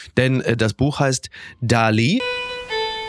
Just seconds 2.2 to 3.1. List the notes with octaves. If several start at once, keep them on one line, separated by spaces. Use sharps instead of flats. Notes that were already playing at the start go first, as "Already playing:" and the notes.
Already playing: B4
A4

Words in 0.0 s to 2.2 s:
Denn äh, das Buch heißt Dali.